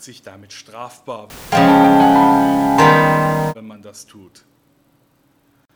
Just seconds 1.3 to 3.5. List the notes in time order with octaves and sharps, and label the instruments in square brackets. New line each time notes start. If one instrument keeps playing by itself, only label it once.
[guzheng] C#3 F3 G#3 [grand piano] F5 G5
[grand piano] G5 A5
G5 A5
F#5 G#5
A5 B5
[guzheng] D#3 G3 B3 [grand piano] A#5 C6